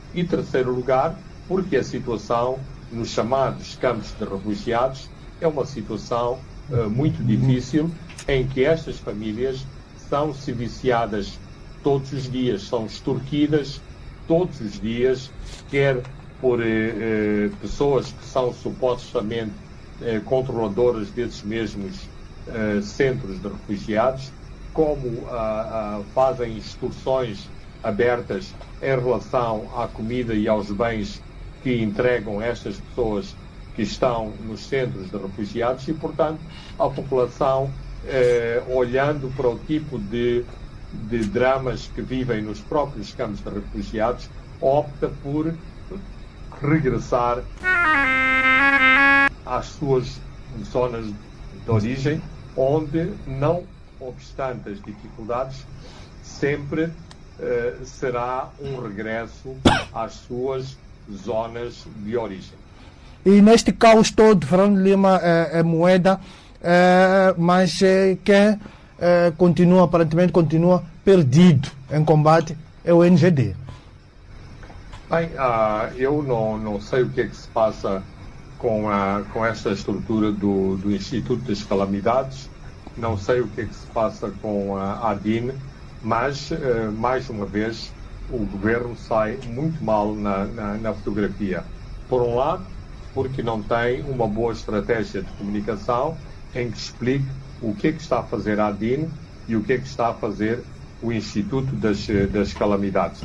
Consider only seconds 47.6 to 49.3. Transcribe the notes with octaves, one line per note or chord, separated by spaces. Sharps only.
F#4
F4
D#4
C#4
C4
C4
C#4
C#4
C4
C#4